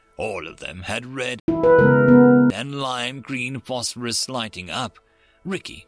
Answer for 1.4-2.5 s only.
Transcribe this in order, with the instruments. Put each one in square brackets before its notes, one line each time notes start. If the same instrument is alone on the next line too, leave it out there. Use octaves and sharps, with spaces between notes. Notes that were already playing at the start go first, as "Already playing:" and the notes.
[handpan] E4
B4
C#3 G#3 B3 A#4
B3